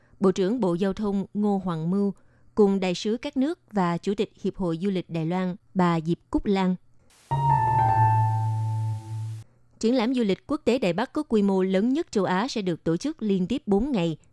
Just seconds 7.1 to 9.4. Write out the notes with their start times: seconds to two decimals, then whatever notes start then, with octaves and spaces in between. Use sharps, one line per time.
7.31 C#3 A#5
7.50 A5
7.58 A#2
7.67 A5
7.79 G5
7.86 A2 A5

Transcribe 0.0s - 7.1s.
Bộ trưởng Bộ Giao thông Ngô Hoàng Mưu, cùng đại sứ các nước và Chủ tịch Hiệp hội Du lịch Đài Loan bà Diệp Cúc Lan.